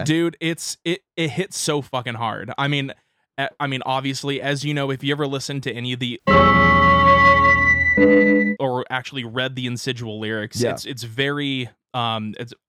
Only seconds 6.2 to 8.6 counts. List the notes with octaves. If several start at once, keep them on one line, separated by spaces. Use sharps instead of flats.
B1 E2 F3 G3 C#4 G#4 E6 B6
G#3 D4 B4